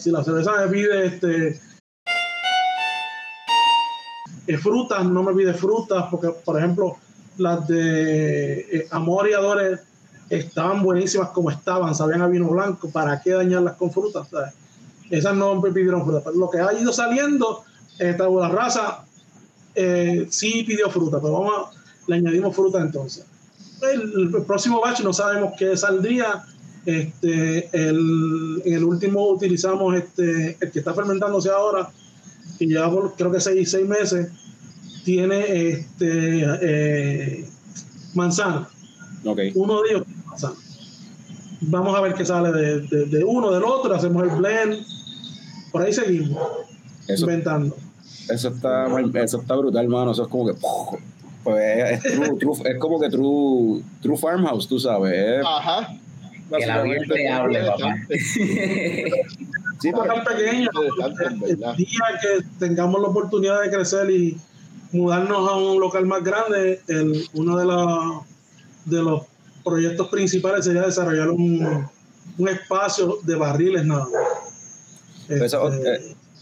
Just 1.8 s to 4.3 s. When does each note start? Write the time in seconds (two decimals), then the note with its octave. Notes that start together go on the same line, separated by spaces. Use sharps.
2.07 F5
2.44 F#5
2.78 A5
3.48 A#5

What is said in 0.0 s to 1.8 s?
Si la cerveza me pide este,